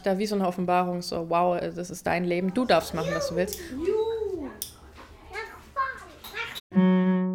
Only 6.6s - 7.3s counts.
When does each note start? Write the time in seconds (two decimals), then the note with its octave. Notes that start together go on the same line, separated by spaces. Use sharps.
6.73 F#3